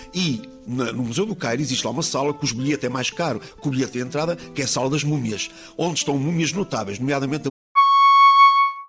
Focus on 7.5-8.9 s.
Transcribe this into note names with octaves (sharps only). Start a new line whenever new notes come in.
C#6